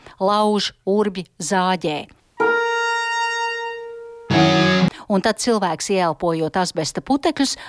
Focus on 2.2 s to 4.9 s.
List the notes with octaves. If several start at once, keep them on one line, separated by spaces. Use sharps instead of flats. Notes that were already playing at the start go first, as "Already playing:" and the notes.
A#4 A#5
D#3 F#3 C#4 E4 G#4 F#5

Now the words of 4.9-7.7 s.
Un tad cilvēks ieelpojot asbesta putekļus